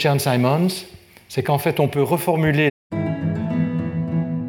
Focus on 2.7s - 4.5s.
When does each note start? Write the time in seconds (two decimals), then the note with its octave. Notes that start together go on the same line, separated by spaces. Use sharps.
2.92 G#2 D#3 E4
3.06 C#4
3.21 G#2 E3
3.35 A3
3.49 G#2 E3 B3
3.78 A2 E3
4.08 A2 E3